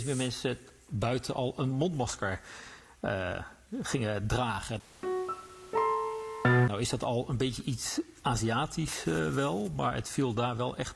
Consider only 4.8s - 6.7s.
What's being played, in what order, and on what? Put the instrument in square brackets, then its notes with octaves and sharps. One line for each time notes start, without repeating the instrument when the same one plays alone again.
[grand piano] F#4
E6
A4 A#5 C6
[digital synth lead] B2 [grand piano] F6 A6